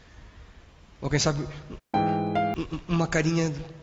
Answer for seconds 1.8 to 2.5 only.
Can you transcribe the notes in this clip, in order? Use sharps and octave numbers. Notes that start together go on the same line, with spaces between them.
G#2 E3 G#3 G5
F5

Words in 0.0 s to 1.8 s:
Ou quem sabe